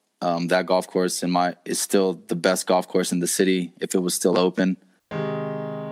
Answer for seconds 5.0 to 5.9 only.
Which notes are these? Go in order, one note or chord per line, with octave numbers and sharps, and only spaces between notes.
C3 D#3 G#3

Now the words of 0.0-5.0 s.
Um, that golf course in my is still the best golf course in the city if it was still open.